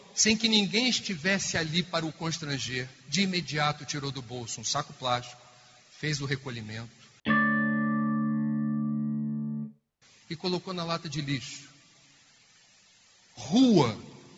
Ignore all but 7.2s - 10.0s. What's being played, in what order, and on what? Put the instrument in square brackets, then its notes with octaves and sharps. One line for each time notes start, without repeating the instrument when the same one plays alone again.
[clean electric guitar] D3 A3 C#5 D5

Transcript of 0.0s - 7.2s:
sem que ninguém estivesse ali para o constranger, de imediato tirou do bolso um saco plástico, fez o recolhimento